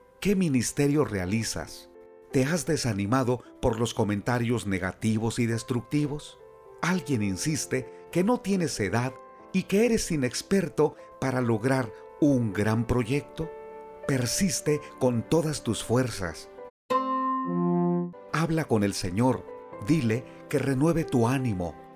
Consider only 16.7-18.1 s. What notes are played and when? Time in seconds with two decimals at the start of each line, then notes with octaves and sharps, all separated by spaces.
16.90 C4 C5
17.47 F3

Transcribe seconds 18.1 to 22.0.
Habla con el Señor. Dile que renueve tu ánimo,